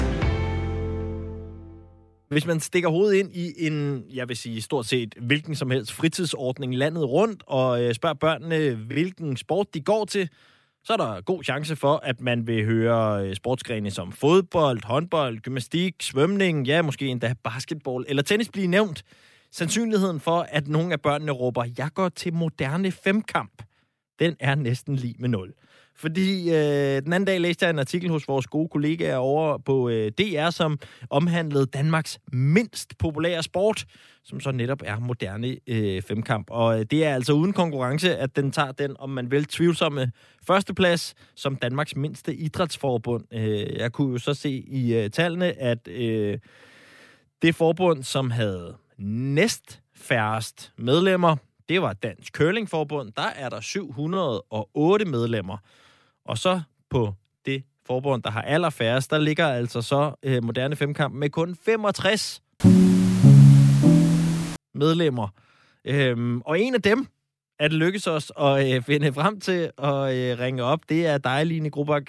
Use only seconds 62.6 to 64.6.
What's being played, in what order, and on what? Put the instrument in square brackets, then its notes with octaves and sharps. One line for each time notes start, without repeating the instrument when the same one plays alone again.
[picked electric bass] A2 F#3 C#4
C#3 G#3 C#4
E3 B3 D4